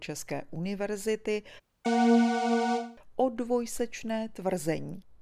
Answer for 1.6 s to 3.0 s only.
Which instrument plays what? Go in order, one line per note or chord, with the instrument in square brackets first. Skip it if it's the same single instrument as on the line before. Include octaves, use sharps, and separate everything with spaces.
[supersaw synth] A#3 F#5